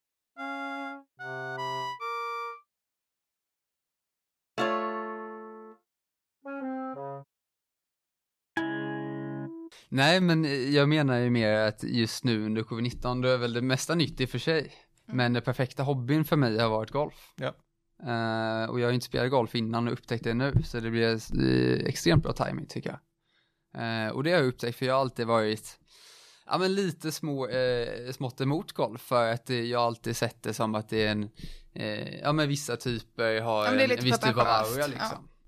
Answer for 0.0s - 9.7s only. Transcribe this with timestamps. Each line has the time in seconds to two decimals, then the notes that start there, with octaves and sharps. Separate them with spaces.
0.38 C#4 F5
1.20 C3 F#5
1.58 B5
2.01 A#4 D6
4.58 A3 F4 C#5
6.44 C#4
6.61 C4
6.95 C#3
8.57 C#3 G#3 E4 G#5